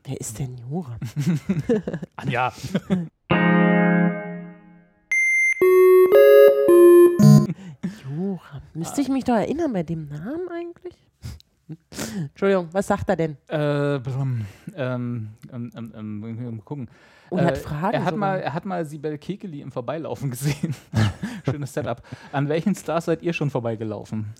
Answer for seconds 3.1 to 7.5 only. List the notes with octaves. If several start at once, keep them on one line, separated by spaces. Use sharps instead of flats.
F3 G#3 D#4
C7
F#4
G#4 C#5
F4
D3 G#3